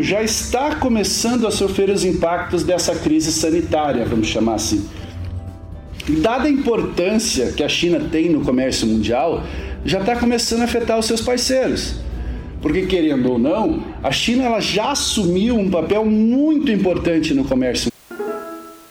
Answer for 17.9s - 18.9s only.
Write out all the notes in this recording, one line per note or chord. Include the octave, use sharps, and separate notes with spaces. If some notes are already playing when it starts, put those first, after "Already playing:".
F4
G#4
E4